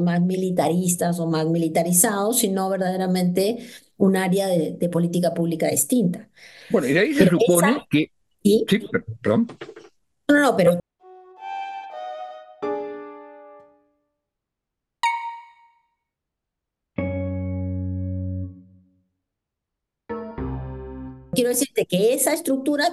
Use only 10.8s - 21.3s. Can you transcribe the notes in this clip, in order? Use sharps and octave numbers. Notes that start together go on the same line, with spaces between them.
F#4
G5 A5
D#5 F#5
D4 G#4 D6
A#5 C#7
F#2 C#4 C#5
A3 A#4
C2 C3